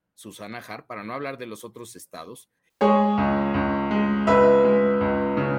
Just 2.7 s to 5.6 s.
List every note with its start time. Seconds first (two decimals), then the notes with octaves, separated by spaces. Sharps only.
2.81 G#3 G#4 C#5
3.17 C#2
3.54 C#2
3.91 G#3
4.27 C#2 B4 E5
4.64 G#3
5.01 C#2
5.37 C#3